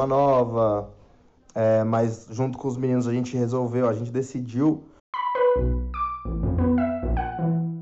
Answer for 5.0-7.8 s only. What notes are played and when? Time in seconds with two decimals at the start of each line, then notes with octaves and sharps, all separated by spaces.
5.14 B5
5.35 B4
5.56 B1
5.94 D6
6.25 A1
6.43 F2
6.58 B3
6.78 E5
7.03 A#1
7.17 F#5
7.39 E3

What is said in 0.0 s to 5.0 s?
nova, é, mas junto com os meninos a gente resolveu, a gente decidiu